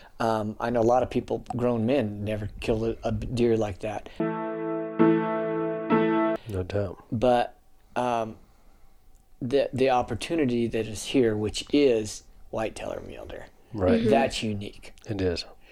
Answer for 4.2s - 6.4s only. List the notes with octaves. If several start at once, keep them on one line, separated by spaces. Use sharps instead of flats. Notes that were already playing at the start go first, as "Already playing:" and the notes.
Already playing: E3 A3 E4
E3 A3 E4
E3 A3 E4